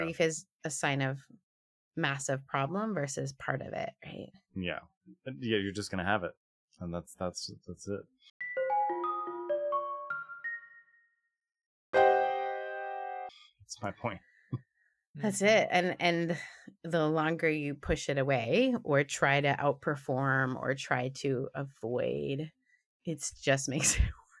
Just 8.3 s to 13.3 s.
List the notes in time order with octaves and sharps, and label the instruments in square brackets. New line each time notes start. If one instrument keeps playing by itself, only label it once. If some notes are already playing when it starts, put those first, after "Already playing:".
[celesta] B6
C5
G#5
F4
D#6
F4
D5
C#6
F6
A#6
[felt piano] G4 C5 D#5 F#5 G5